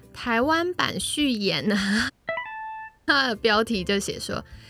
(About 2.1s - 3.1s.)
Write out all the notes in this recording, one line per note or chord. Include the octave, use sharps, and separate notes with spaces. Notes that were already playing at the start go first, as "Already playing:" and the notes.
E5
B5
A5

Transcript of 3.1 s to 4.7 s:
标题就写说，